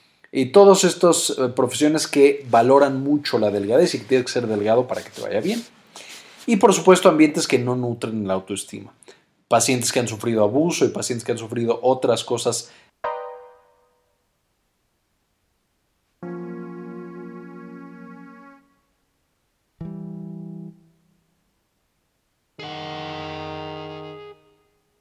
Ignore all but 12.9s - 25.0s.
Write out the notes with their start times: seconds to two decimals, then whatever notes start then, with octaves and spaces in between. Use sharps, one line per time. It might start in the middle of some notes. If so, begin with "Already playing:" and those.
13.04 B4 D5 D#5 G5 A#5 C6
16.23 F3 F#3 A#3 C#4 F4 A#4
19.81 E3 G3
22.59 D#3 G#4 F#5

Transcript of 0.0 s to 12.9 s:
y todas estas profesiones que valoran mucho la delgadez y que tienes que ser delgado para que te vaya bien. Y por supuesto ambientes que no nutren la autoestima. Pacientes que han sufrido abuso y pacientes que han sufrido otras cosas